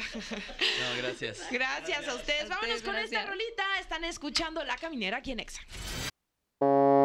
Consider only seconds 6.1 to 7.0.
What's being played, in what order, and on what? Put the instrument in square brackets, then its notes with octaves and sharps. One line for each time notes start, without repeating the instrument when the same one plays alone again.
[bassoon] C#3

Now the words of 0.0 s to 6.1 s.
No, gracias. Gracias a ustedes. A Vámonos ustedes, con esta rolita. Están escuchando La Caminera aquí en Exa.